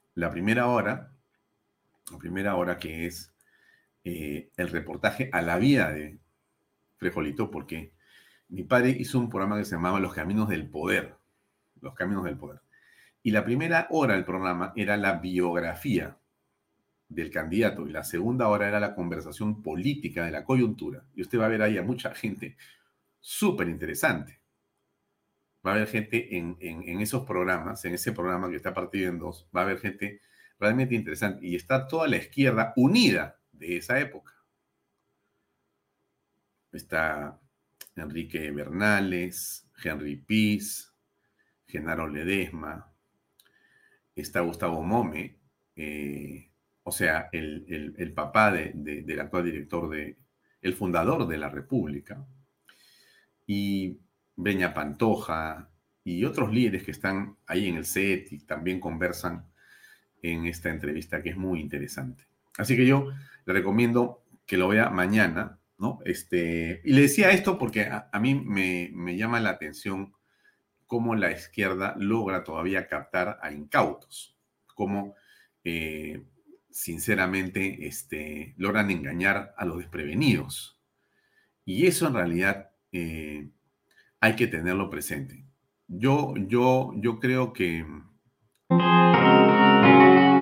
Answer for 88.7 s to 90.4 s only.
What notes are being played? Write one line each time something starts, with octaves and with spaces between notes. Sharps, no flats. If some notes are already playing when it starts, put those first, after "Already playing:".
Already playing: F3 C4
G#4 C5
C#3 G#3 C4 F#4 A#4
F#4 A#4
C#3 F#3 C#4 F4
F#4
F#4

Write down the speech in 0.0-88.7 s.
la primera hora, la primera hora que es eh, el reportaje a la vida de Frejolito, porque mi padre hizo un programa que se llamaba Los Caminos del Poder, Los Caminos del Poder. Y la primera hora del programa era la biografía del candidato y la segunda hora era la conversación política de la coyuntura. Y usted va a ver ahí a mucha gente súper interesante. Va a haber gente en, esos programas, en ese programa que está partido en dos, va a haber gente realmente interesante. Y está toda la izquierda unida de esa época. Está Enrique Bernales, Henry Piz, Genaro Ledesma, está Gustavo Mome, eh, o sea, el, papá del actual director de, el fundador de la República, y Breña Pantoja y otros líderes que están ahí en el set y también conversan en esta entrevista que es muy interesante. Así que yo le recomiendo que lo vea mañana, ¿no? Este, y le decía esto porque a, mí me, llama la atención cómo la izquierda logra todavía captar a incautos, cómo eh, sinceramente este, logran engañar a los desprevenidos. Y eso en realidad eh, hay que tenerlo presente. yo, yo, yo creo que